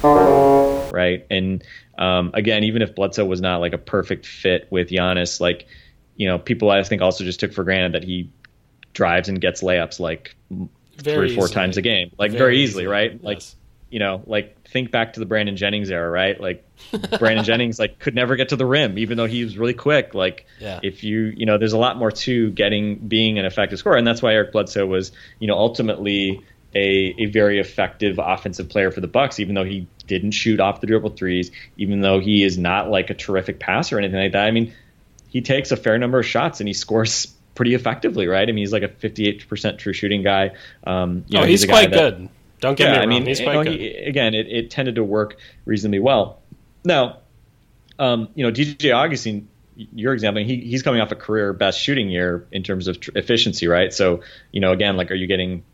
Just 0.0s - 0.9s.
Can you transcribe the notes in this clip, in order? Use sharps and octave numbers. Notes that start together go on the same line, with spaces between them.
D3
F#2
C#3